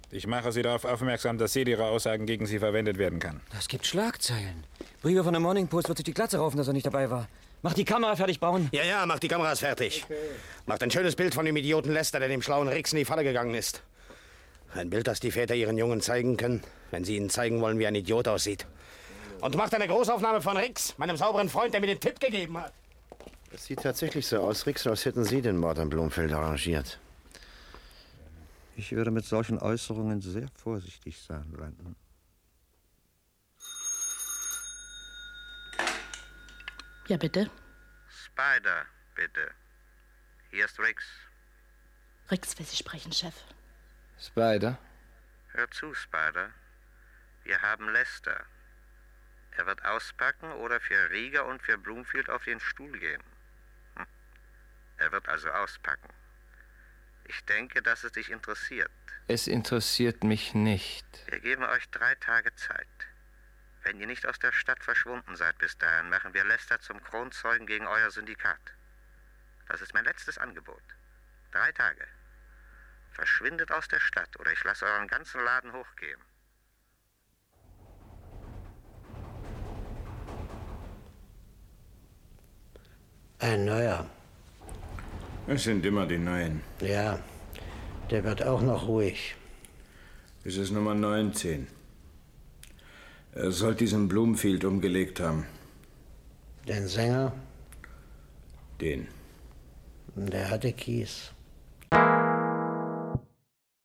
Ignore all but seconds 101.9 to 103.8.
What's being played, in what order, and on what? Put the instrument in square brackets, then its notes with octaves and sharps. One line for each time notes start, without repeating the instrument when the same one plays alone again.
[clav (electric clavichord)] E3 G#3 A#3 E4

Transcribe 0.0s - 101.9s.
Ich mache Sie darauf aufmerksam, dass jede Ihrer Aussagen gegen Sie verwendet werden kann. Das gibt Schlagzeilen. Briefe von der Morning Post wird sich die Glatze raufen, dass er nicht dabei war. Mach die Kamera fertig, bauen. Ja, ja, mach die Kameras fertig. Macht ein schönes Bild von dem Idioten Lester, der dem schlauen Rix in die Falle gegangen ist. Ein Bild, das die Väter ihren Jungen zeigen können, wenn sie ihnen zeigen wollen, wie ein Idiot aussieht. Und macht eine Großaufnahme von Rix, meinem sauberen Freund, der mir den Tipp gegeben hat. Es sieht tatsächlich so aus, Rix, als hätten Sie den Mord an Blumfeld arrangiert. Ich würde mit solchen Äußerungen sehr vorsichtig sein, Brandon. Ja, bitte. Spider, bitte. Hier ist Rix. Rix will Sie sprechen, Chef. Spider? Hör zu, Spider. Wir haben Lester. Er wird auspacken oder für Rieger und für Bloomfield auf den Stuhl gehen. Hm. Er wird also auspacken. Ich denke, dass es dich interessiert. Es interessiert mich nicht. Wir geben euch drei Tage Zeit. Wenn ihr nicht aus der Stadt verschwunden seid bis dahin, machen wir Lester zum Kronzeugen gegen euer Syndikat. Das ist mein letztes Angebot. Drei Tage. Verschwindet aus der Stadt oder ich lasse euren ganzen Laden hochgehen. Ein neuer. Es sind immer die Neuen. Ja, der wird auch noch ruhig. Es ist Nummer 19. Er soll diesen Bloomfield umgelegt haben. Den Sänger, Den. der hatte Kies.